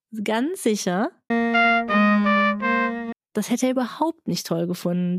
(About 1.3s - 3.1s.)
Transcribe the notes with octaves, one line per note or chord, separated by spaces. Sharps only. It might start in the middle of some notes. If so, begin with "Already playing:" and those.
Already playing: A#3
F5
G#3 D#5
D5
A#3 C5